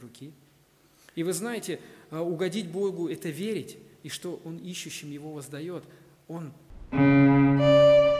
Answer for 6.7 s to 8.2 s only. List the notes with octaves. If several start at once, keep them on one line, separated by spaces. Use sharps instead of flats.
C#3
D5